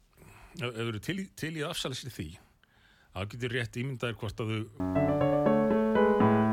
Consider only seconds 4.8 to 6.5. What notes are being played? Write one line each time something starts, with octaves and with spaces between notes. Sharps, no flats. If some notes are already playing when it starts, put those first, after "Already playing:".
Already playing: F#2
D3 E5
D5
D3 C#5
D5
A3 C#5
A3
G#3 B4
A2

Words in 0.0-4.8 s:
ef þau eru til, til í að sér því þá getur rétt ímyndaðir hvort að,